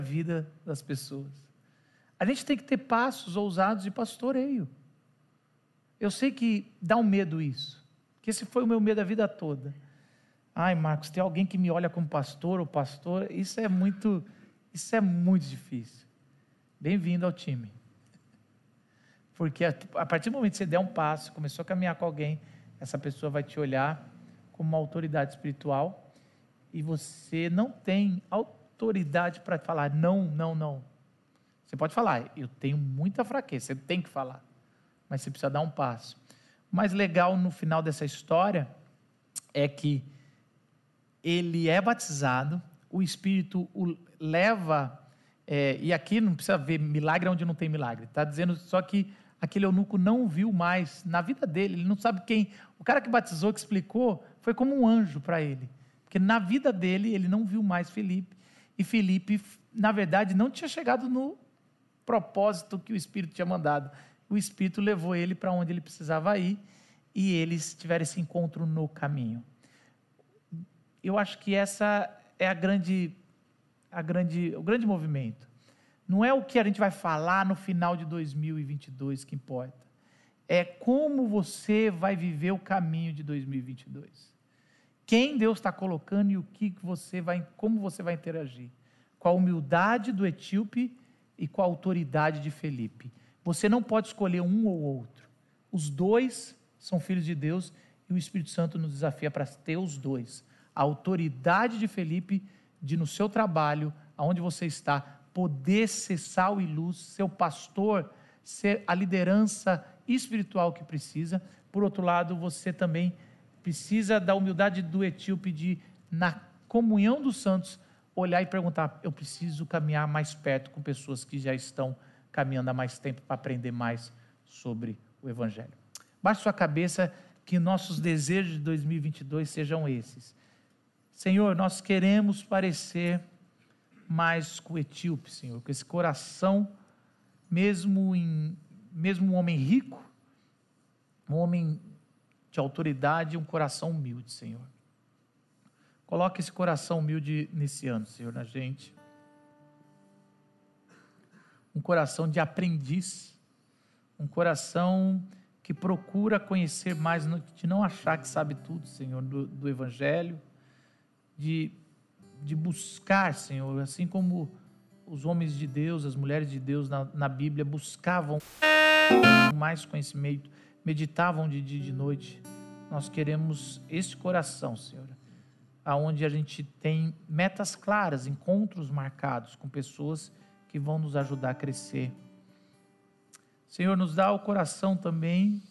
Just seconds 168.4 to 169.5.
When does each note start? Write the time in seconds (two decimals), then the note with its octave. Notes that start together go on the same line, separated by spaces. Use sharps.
168.63 D#4
169.10 A#3 C4 F#4
169.23 C3 A3 C#4 F4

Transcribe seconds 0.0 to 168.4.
vida das pessoas? A gente tem que ter passos ousados de pastoreio. Eu sei que dá um medo isso, que esse foi o meu medo a vida toda. Ai, Marcos, tem alguém que me olha como pastor ou pastora, isso é muito, isso é muito difícil. Bem-vindo ao time. Porque a, a partir do momento que você der um passo, começou a caminhar com alguém, essa pessoa vai te olhar como uma autoridade espiritual e você não tem autoridade para falar não, não, não. Você pode falar, eu tenho muita fraqueza, você tem que falar, mas você precisa dar um passo. O mais legal no final dessa história é que ele é batizado, o Espírito o leva, é, e aqui não precisa ver milagre onde não tem milagre, está dizendo só que aquele eunuco não viu mais na vida dele, ele não sabe quem. O cara que batizou, que explicou, foi como um anjo para ele, porque na vida dele ele não viu mais Felipe, e Felipe, na verdade, não tinha chegado no propósito que o Espírito tinha mandado. O Espírito levou ele para onde ele precisava ir, e eles tiveram esse encontro no caminho eu acho que essa é a grande, a grande, o grande movimento. Não é o que a gente vai falar no final de 2022 que importa. É como você vai viver o caminho de 2022. Quem Deus está colocando e o que você vai, como você vai interagir. Com a humildade do etíope e com a autoridade de Felipe. Você não pode escolher um ou outro. Os dois são filhos de Deus e o Espírito Santo nos desafia para ter os dois a autoridade de Felipe de no seu trabalho, aonde você está, poder ser sal e luz, seu pastor, ser a liderança espiritual que precisa. Por outro lado, você também precisa da humildade do etíope de, na comunhão dos santos, olhar e perguntar: eu preciso caminhar mais perto com pessoas que já estão caminhando há mais tempo para aprender mais sobre o Evangelho. Baixe sua cabeça que nossos desejos de 2022 sejam esses Senhor, nós queremos parecer mais o etíope, Senhor, com esse coração, mesmo, em, mesmo um homem rico, um homem de autoridade, um coração humilde, Senhor. Coloque esse coração humilde nesse ano, Senhor, na gente. Um coração de aprendiz, um coração que procura conhecer mais, de não achar que sabe tudo, Senhor, do, do Evangelho de, de buscar, Senhor, assim como os homens de Deus, as mulheres de Deus na, na Bíblia buscavam